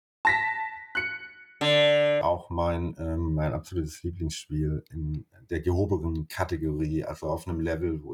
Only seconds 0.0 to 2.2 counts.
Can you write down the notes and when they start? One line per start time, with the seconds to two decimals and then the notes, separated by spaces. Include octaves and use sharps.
0.25 A5 A#6 B6
0.95 F#6 C#7
1.61 D3